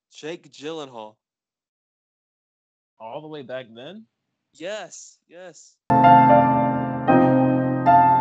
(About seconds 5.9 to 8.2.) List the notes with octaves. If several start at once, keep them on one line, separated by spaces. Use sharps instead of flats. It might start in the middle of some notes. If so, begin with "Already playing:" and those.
Already playing: C3 D#3 A3 C4 F5 A5
F5 A5
D5 F5
C3 F3 C4 D#4 D#5 G5
F5 A5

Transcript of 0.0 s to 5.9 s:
Jake Gyllenhaal. All the way back then. Yes, yes.